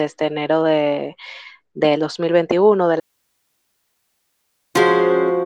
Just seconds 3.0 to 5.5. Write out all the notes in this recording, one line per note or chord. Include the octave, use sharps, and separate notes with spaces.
F3 G#3 C#4 F#4 C5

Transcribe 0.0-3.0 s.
desde enero de, 2021, del